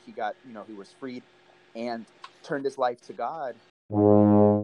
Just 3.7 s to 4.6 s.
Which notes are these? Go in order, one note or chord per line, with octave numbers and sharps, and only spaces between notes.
G#2